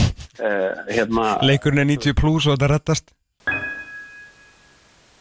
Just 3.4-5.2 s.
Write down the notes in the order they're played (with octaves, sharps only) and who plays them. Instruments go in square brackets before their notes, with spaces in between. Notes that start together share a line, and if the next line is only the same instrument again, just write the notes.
[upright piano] G#6 D#7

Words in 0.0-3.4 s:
Uh, hérna, leikurinn er 90 plus og þetta rettast